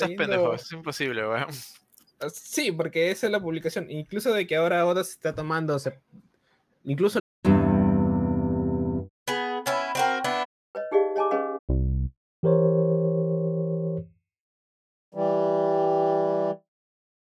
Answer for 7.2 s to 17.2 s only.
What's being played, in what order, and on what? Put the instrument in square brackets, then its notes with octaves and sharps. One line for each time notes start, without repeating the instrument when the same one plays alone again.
[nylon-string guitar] E2 G2 C3 G3
[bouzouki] B3 G#4
B3 C#4 E4
C4 F#4 A#4
B3 D4 E4
[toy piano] B4 C#5 D#5
D#4 G4 G#4 D5 D#5 F5
C#5 D#5 G#5 A5 D6
C#4 G#4 B4 C#5 D#5 F5
[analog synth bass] C2
[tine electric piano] E3 G4 A#4 C5 C#5
[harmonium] E3 G3